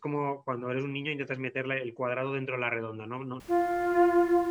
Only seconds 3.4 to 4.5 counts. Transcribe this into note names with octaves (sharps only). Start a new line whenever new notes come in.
F4